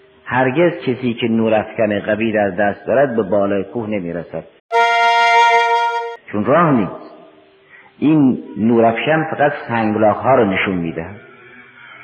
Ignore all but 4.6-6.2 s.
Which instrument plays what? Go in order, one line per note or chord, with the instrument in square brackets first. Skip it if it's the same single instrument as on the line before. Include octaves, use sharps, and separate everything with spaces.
[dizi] A#4 [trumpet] F5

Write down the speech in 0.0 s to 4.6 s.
هرگز کسی که نورافکن قوی در دست دارد به بالای کوه نمی‌رسد